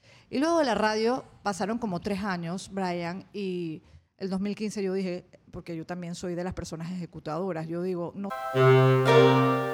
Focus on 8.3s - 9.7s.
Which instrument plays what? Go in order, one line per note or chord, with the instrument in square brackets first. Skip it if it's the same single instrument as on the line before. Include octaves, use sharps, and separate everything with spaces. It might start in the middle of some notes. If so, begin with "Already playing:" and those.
Already playing: [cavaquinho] C5 E5 G5
[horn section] C3
[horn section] C3 [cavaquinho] G4 A#4 D5 F5